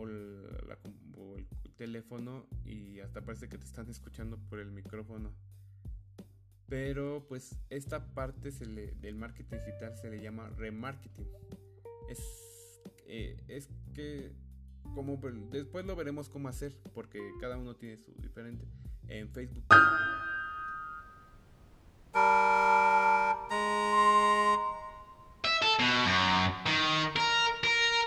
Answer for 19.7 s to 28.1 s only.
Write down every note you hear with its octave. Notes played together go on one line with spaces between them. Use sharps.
D#6 F6 G6
G3 A#4 A5
G#3 A#5
C6
E5
A4
B2
F#2
D#3
A#4
A#4